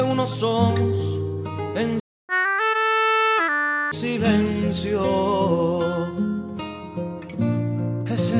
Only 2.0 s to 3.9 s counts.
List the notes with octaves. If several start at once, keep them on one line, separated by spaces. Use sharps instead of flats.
F#4
G4
A4
A4
E4
D4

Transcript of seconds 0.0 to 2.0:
uno somos en